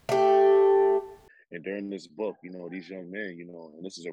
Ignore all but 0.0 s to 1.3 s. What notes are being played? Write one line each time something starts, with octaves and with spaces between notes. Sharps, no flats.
A3 G4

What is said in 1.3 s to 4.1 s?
And during this book, you know, these young men, you know, and this is a